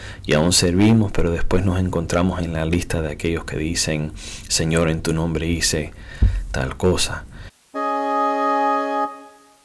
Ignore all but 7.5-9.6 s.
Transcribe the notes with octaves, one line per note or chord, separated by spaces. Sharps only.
C#4 G#4 D#5 G#5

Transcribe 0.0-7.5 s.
y aún servimos, pero después nos encontramos en la lista de aquellos que dicen, Señor, en tu nombre hice tal cosa.